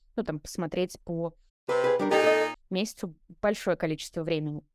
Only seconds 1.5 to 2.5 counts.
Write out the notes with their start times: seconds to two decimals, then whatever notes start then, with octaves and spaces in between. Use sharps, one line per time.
1.69 C3 B4
1.84 G#4 B4
1.99 G3 D4 A#4
2.11 A#2 D#4 G4 A4
2.24 A4 D#5